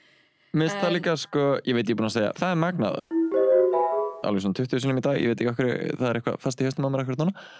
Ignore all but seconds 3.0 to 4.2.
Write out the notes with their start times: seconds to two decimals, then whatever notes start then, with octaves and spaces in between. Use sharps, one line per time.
3.11 E4
3.32 G4 C5 D#5
3.52 F#4
3.71 B4 E5 G#5 B5
3.92 G#4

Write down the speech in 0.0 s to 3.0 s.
Mér finnst það líka sko, ég veit ég er búin að segja það er magnað,